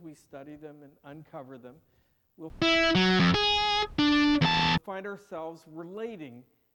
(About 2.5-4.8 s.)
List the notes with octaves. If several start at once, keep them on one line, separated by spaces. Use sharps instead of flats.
E4
F#3
F2
G#4
D4
E2 A5